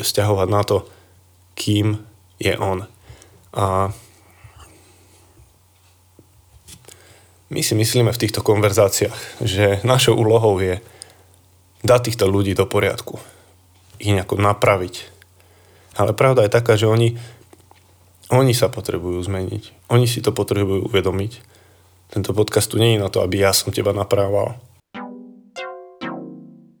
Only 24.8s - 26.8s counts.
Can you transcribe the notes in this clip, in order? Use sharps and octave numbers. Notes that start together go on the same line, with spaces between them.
G3 G#3 B3
F#4 C5 F5
D#3 F#3 A#3 C4 E4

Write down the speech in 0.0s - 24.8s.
vzťahovať na to, kým je on. A my si myslíme v týchto konverzáciách, že našou úlohou je dať týchto ľudí do poriadku. Ich nejako napraviť. Ale pravda je taká, že oni, oni sa potrebujú zmeniť. Oni si to potrebujú uvedomiť. Tento podcast tu nie je na to, aby ja som teba naprával.